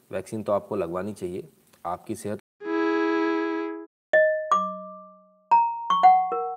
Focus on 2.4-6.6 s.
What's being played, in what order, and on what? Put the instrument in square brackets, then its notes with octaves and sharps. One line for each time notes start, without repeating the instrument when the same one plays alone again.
[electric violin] E4 G#4
[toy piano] D#5
D6
A#5
C#6
F#5
A#4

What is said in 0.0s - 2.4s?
वैक्सीन तो आपको लगवानी चाहिए। आपकी सेहत